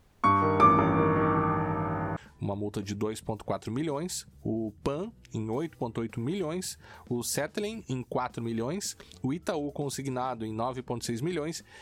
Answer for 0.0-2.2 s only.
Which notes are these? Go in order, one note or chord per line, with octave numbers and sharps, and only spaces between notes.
G2 C#6
D#3
A1 D6
A1
D#3
D#3
D#3